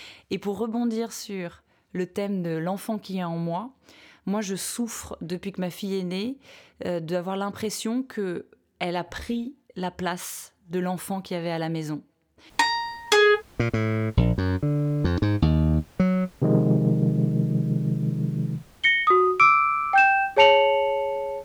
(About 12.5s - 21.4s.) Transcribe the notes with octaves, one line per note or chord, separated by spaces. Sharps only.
A#5
G#4
A#2
A2
A#1
F#2
D3
F2
G#2
D#2
F#3
C3 D#3 F3 G#3
A#6 C#7 G7
F#4 D#6
D6 E6 D7
G5 G6 E7
G#4 C#5 A5 C#7 F7 F#7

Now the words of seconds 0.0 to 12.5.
Et pour rebondir sur le thème de l'enfant qui est en moi, moi je souffre depuis que ma fille est née euh, d'avoir l'impression que elle a pris la place de l'enfant qui avait à la maison